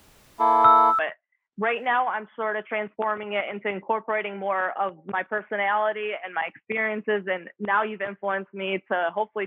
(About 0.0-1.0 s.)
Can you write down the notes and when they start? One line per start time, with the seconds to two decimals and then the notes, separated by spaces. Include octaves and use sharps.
0.39 A#3 E4 A4
0.64 E6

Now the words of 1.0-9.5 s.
it. Right now, I'm sort of transforming it into incorporating more of my personality and my experiences. And now you've influenced me to hopefully